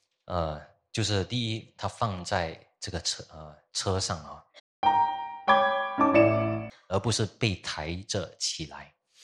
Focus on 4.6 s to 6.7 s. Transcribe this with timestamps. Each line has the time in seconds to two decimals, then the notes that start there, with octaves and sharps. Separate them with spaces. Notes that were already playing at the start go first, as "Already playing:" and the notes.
4.83 G5 A#5
5.47 C#5 G5 B5 D6 G#6
5.98 C#4 D#4 A5 D6
6.13 A1 E4 D5 C#7 E7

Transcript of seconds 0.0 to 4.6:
呃，就是第一，它放在这个车呃车上啊，